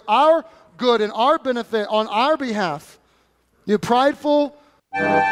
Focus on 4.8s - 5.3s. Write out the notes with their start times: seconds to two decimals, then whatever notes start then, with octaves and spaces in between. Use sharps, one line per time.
4.94 G2 E3 G#3 G5 A5